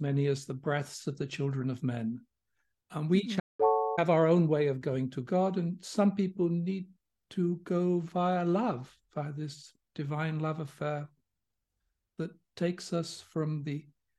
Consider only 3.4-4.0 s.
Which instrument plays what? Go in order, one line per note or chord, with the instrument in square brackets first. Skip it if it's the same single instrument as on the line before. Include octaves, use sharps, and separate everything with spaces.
[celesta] A4 C#5 F#5 A5 C#6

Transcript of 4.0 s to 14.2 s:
have our own way of going to God, and some people need to go via love, via this divine love affair that takes us from the